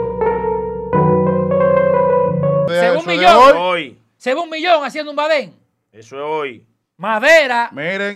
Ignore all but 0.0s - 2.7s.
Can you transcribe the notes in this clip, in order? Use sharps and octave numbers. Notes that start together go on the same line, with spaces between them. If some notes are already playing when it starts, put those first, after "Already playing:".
Already playing: C2 B2 F#3 A#4 B4
A4
A#4
F#2 D#3 F#3 B4
C5
C#5
C5
C5
B4
B4
G2 D3 F3
C#5